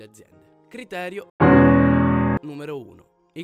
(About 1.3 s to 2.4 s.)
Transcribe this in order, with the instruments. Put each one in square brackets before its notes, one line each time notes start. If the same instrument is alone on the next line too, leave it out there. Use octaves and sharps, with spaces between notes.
[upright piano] E2 B2 G#3 C#4 F#4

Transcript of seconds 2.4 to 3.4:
numero 1 i